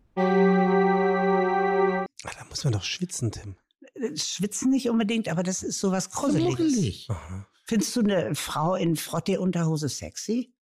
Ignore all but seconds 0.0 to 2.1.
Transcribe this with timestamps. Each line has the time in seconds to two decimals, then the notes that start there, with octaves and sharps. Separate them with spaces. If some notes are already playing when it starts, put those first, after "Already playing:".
0.16 F#3 G4 B6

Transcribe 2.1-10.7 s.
Ah, da muss man doch schwitzen, Tim. Schwitzen nicht unbedingt, aber das ist sowas Gruseliges. Muggelig. Findest du eine Frau in Frotte-Unterhose sexy?